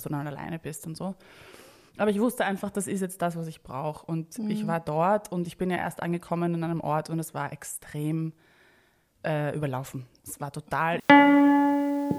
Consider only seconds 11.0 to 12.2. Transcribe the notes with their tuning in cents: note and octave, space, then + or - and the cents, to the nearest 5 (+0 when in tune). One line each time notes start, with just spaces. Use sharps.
C#4 +45